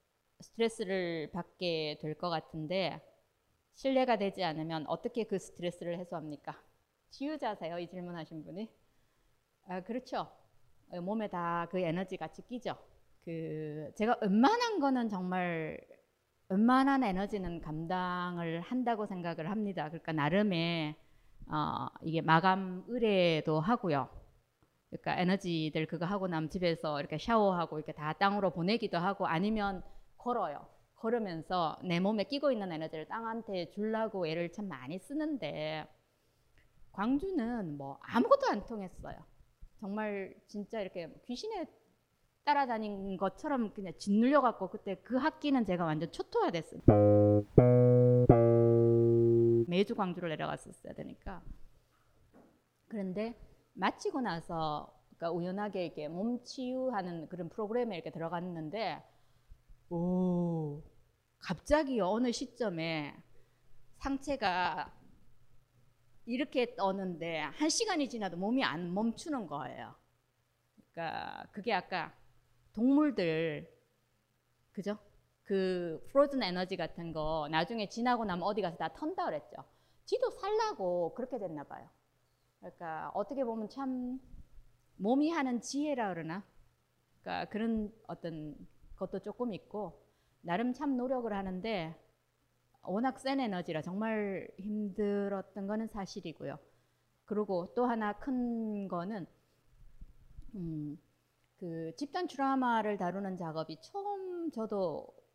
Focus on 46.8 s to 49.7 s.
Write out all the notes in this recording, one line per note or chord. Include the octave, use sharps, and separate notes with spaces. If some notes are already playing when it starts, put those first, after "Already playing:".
G#2
B2
A#2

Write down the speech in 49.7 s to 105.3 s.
매주 광주를 내려갔었어야 되니까. 그런데 마치고 나서 그러니까 우연하게 이렇게 몸 치유하는 그런 프로그램에 이렇게 들어갔는데 오 갑자기 어느 시점에 상체가 이렇게 떠는데 한 시간이 지나도 몸이 안 멈추는 거예요. 그러니까 그게 아까 동물들 그죠? 그 프로즌 에너지 같은 거 나중에 지나고 나면 어디 가서 다 턴다 그랬죠. 지도 살라고 그렇게 됐나 봐요. 그러니까 어떻게 보면 참 몸이 하는 지혜라 그러나 그러니까 그런 어떤 것도 조금 있고 나름 참 노력을 하는데 워낙 센 에너지라 정말 힘들었던 거는 사실이고요. 그리고 또 하나 큰 거는 음, 그 집단 트라우마를 다루는 작업이 처음 저도